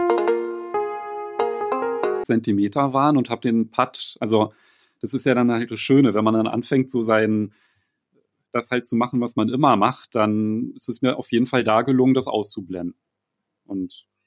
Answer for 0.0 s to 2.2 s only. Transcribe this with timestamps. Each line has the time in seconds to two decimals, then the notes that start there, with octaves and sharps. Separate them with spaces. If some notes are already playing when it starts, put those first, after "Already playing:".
Already playing: F4
0.10 A#3
0.18 G#3
0.28 A#3
0.74 G#4
1.39 A#3 G#4
1.61 G#4
1.72 C4
1.82 A#4
2.03 G#3 F#4